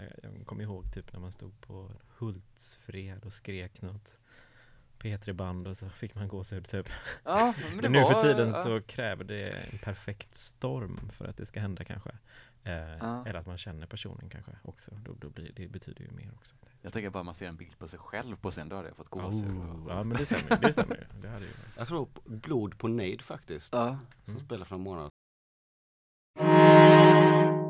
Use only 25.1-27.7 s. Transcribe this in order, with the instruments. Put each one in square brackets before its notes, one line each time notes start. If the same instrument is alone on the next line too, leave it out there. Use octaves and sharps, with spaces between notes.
[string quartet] D#3 F3 F#3 G#3 D#4